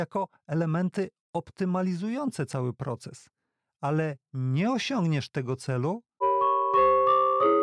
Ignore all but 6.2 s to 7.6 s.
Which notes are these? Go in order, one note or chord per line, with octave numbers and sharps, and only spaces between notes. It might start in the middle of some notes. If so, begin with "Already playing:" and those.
Already playing: G4 A#4 C#5 B5
C#6
G4 C5 C#6
D6
E4 G#4 C#5 D#6